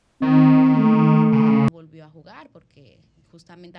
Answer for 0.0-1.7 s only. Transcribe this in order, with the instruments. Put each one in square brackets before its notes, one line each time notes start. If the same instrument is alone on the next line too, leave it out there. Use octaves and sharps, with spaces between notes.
[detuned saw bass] D#3 [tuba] C4
[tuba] A3
[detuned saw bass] C#3
D#3
C#3